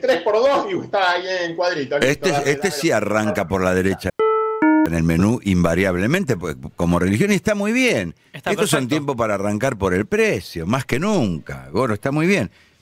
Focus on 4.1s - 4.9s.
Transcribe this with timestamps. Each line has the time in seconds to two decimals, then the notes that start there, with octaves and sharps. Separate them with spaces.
4.19 A4
4.62 D#4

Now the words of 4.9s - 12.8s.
en el menú invariablemente, pues, como religión y está muy bien. Está Estos son perfecto. tiempos para arrancar por el precio, más que nunca. Goro, está muy bien.